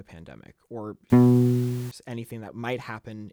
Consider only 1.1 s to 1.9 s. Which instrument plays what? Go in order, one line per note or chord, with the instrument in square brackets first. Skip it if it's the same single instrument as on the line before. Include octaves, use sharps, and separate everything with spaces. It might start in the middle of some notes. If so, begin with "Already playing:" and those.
[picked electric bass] B2